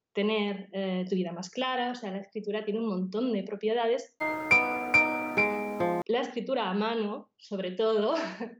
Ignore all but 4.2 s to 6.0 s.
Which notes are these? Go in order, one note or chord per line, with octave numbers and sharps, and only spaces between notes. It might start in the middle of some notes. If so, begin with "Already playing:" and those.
Already playing: D#4 C7
B3 D7
D#4 D7
G#3 D7
F3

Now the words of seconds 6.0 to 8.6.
la escritura a mano, sobre todo,